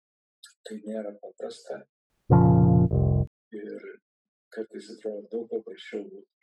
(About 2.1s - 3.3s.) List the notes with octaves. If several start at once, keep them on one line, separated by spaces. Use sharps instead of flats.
F1 A#2 C#3 F3
F1 C2